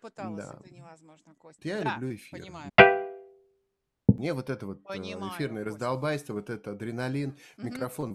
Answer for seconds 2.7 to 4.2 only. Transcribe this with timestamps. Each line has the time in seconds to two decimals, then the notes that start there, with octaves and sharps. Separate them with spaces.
2.78 G4 B4 E5 F5